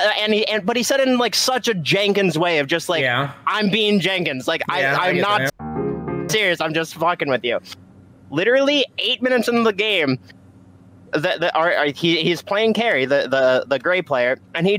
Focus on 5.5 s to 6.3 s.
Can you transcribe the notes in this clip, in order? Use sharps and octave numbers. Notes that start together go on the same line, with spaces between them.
D#2
C#3 F3 G#3
D#2
C#3 F3 G#3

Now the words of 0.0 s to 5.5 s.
And he, and but he said it in like such a Jenkins way of just like, Yeah. I'm being Jenkins. Like Yeah, I I, I'm get not that.